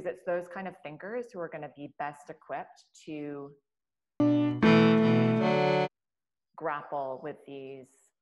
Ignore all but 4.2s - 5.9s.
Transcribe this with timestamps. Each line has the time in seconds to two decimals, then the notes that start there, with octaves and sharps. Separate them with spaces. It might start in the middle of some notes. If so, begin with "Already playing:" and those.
Already playing: B2 D4
4.62 B2 E3 A3
5.02 B2 E3
5.41 D3 F#3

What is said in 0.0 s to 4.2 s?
it's those kind of thinkers who are going to be best equipped to